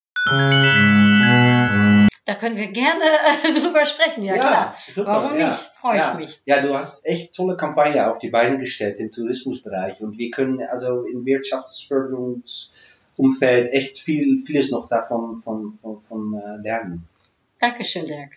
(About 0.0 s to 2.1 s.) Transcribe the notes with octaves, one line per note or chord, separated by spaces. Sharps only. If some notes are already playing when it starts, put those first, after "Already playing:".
F#6
C#3 E6
G#6
C#7 F#7
B6 E7
G#2 B6
B2 G#6
G#2